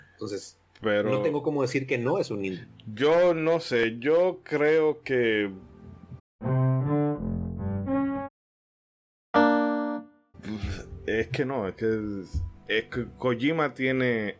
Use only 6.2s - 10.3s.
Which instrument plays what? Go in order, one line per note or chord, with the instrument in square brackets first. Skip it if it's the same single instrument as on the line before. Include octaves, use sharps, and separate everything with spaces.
[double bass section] C3
D3
F1
G2
C#4
[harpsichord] A#3 D4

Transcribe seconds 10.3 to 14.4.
Es que no, es que. Es que Kojima tiene.